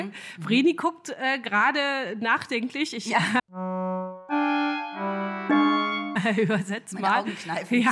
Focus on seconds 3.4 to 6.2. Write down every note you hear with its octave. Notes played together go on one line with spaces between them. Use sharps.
F#3
D4 F5 G5 G#5
G3 E4 F#4 G4
G#3 D4 D#5 F5 C#6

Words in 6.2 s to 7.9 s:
übersetze Meine mal. Augen kneifen ja.